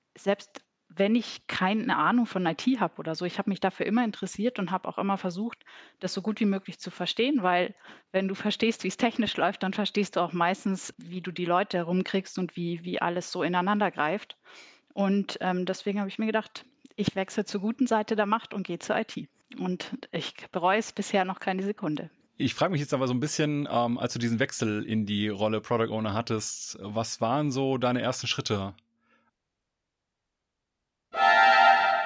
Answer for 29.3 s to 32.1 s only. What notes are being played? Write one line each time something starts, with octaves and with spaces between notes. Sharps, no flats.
E5 F5 G5 A5 A#5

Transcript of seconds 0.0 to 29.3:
selbst wenn ich keine Ahnung von IT habe oder so, ich habe mich dafür immer interessiert und habe auch immer versucht, das so gut wie möglich zu verstehen, weil wenn du verstehst, wie es technisch läuft, dann verstehst du auch meistens, wie du die Leute herumkriegst und wie, wie alles so ineinander greift. Und ähm, deswegen habe ich mir gedacht, ich wechsle zur guten Seite der Macht und gehe zur IT. Und ich bereue es bisher noch keine Sekunde. Ich frage mich jetzt aber so ein bisschen, ähm, als du diesen Wechsel in die Rolle Product Owner hattest, was waren so deine ersten Schritte?